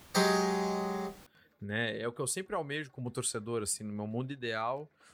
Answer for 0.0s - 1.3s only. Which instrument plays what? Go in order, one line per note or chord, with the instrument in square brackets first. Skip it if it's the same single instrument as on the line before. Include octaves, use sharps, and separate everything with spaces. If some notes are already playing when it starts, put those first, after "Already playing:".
[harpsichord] F#3 G#3 G4 D#5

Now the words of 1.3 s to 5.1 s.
Né? É o que eu sempre almejo como torcedor, assim, no meu mundo ideal.